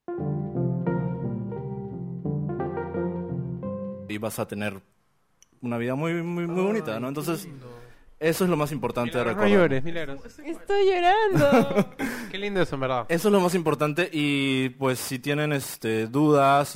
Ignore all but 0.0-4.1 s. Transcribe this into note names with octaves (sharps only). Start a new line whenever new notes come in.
F4
F2 D3 G3 G4
C2 C3 F3
D2 C3 F3 A#4
C2 A#2 G3
A#4
D2 C3 G3 G4
C2 C3 F3
F2 D3 G3
F4
F2 F3 G4
A#4
F2 F3 A#4
D2 C3 F3
G2 G3 C5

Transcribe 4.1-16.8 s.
y vas a tener una vida muy, muy, muy bonita, ¿no? Entonces, eso es lo más importante de no recordar. llores, milagros. Estoy llorando. Qué lindo eso, en verdad. Eso es lo más importante y pues si tienen este, dudas,